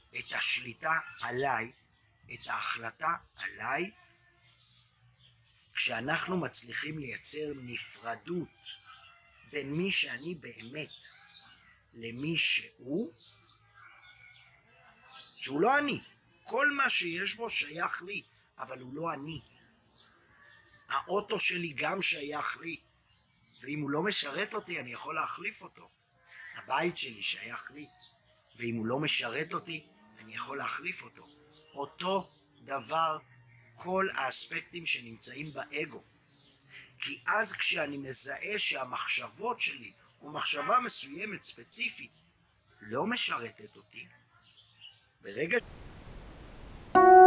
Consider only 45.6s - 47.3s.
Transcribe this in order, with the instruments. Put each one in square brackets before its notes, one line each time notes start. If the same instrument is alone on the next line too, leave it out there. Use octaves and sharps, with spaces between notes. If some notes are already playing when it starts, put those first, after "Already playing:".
[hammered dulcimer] F#4